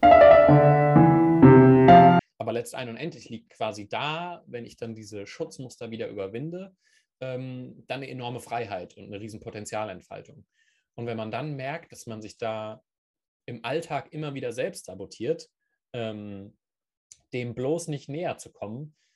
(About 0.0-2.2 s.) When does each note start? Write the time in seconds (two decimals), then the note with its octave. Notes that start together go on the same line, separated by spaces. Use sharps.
0.03 D4 F5
0.11 E5
0.21 D5
0.31 E5
0.48 D3
0.96 E3
1.43 C3
1.88 F3 F5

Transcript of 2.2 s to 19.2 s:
Aber letztendlich liegt quasi da, wenn ich dann diese Schutzmuster wieder überwinde ähm, dann eine enorme Freiheit und eine riesen Potenzialentfaltung. Und wenn man dann merkt, dass man sich da im Alltag immer wieder selbst sabotiert, ähm, dem bloß nicht näher zu kommen,